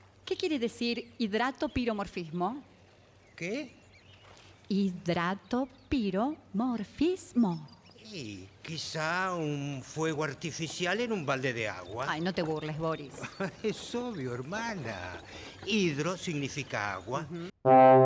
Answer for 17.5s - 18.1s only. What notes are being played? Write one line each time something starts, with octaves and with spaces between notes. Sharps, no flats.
C3